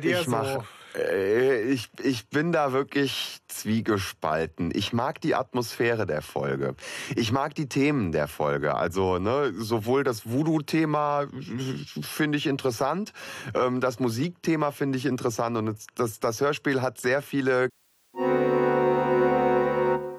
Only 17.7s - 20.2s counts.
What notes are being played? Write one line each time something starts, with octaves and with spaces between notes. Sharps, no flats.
D2 B3 C4 F#4 A#5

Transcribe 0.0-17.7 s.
dir Ich mach, so? äh, ich, ich bin da wirklich zwiegespalten. Ich mag die Atmosphäre der Folge. Ich mag die Themen der Folge. Also ne, sowohl das Voodoo-Thema finde ich interessant, ähm, das Musikthema finde ich interessant und das, das Hörspiel hat sehr viele